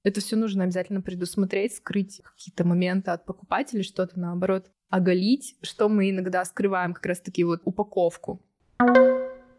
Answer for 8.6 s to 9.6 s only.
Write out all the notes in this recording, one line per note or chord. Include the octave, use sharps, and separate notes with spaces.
B3
F#4
C5